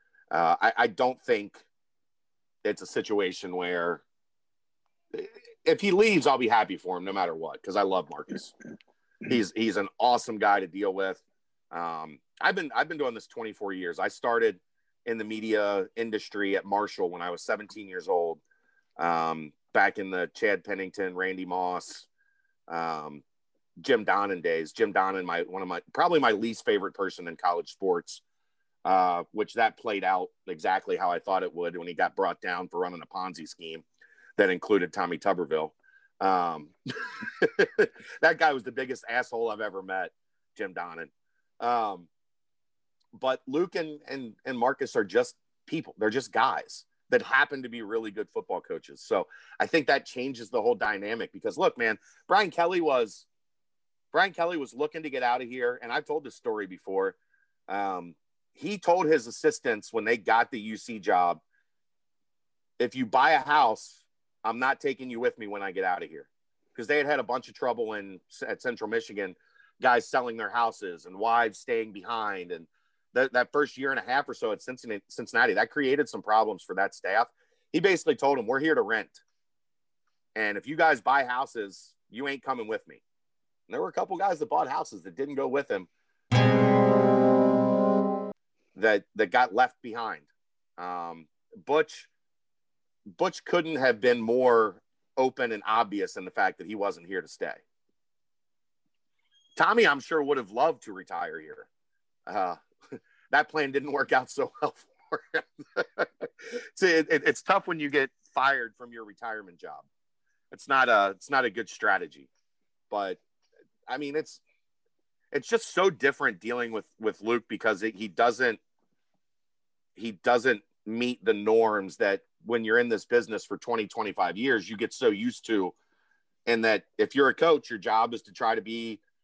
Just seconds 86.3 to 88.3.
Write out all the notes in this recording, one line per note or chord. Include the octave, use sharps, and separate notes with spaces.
B2 G3 G#3 C4 G#4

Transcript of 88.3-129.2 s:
that that got left behind. Um, Butch Butch couldn't have been more open and obvious in the fact that he wasn't here to stay. Tommy, I'm sure, would have loved to retire here. Uh, that plan didn't work out so well. See, it, it, it's tough when you get fired from your retirement job. It's not a it's not a good strategy, but I mean it's it's just so different dealing with with Luke because it, he doesn't he doesn't meet the norms that when you're in this business for 20 25 years you get so used to and that if you're a coach your job is to try to be